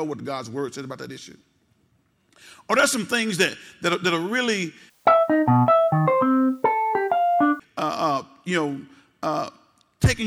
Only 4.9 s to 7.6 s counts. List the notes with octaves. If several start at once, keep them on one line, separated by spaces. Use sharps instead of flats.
E5
D#4
B2
E5
D#3
C5
C4
A4
G4
F5
D4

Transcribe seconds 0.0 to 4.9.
what God's word says about that issue? Are there some things that, that, are, that are really,